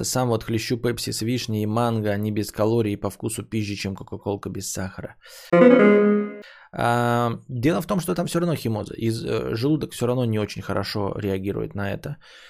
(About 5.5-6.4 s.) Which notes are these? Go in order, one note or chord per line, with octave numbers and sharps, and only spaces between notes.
F3
B3
C#4
G#3